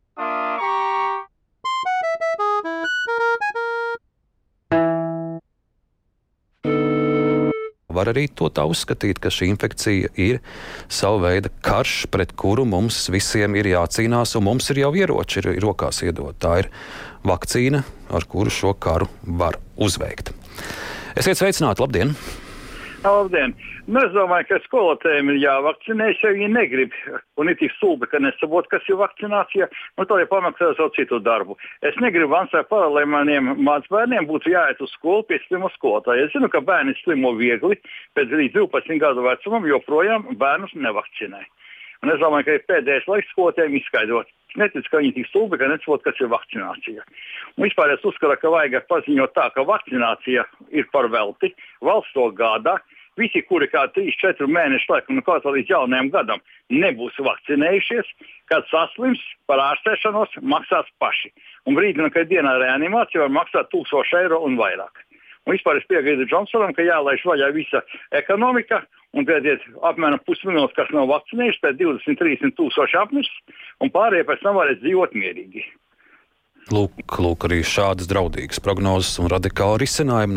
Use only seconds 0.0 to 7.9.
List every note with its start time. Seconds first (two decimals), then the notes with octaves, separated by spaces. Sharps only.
0.18 A#3 D4 F4 E5 D#6
0.58 G4 A#5 C#6
1.65 C6
1.86 F#5
2.03 E5
2.21 E5
2.39 G#4
2.64 E4
2.84 F#6
3.08 A#4
3.19 A#4
3.41 G#5
3.55 A#4
4.72 E3
6.65 D3 B3 D#4 A4